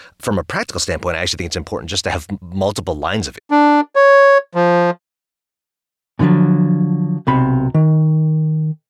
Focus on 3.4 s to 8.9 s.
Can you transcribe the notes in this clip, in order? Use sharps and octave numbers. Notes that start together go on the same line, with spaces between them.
D4
C#5
F3
A#2 D3 D#3 F3 F#3
B1 C3 B5
D#3